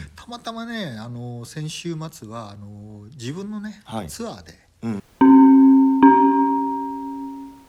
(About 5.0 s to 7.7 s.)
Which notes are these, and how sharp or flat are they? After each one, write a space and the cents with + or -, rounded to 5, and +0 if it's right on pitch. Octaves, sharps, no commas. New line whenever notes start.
C4 +45
C#4 -15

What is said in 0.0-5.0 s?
たまたまね、あのー先週末はあのー自分のね、はい。ツアーで